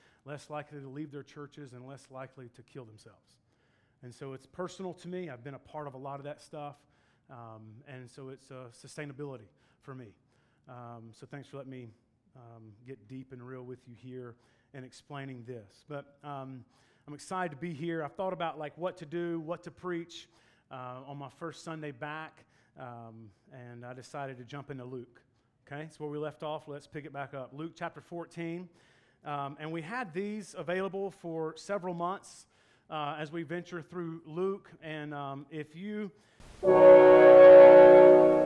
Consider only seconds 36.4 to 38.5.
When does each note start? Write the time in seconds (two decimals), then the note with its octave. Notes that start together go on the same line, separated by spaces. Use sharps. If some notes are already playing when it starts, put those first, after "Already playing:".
36.65 B2 D#3 F#3 F#4 C#5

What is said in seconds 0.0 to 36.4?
less likely to leave their churches, and less likely to kill themselves. And so, it's personal to me. I've been a part of a lot of that stuff. Um, and so it's uh, sustainability for me. Um, so thanks for letting me um, get deep and real with you here and explaining this. But um, I'm excited to be here. I've thought about like what to do, what to preach uh, on my first Sunday back, um, and I decided to jump into Luke. Okay, so where we left off, let's pick it back up. Luke chapter 14. Um, and we had these available for several months uh, as we venture through Luke. And if you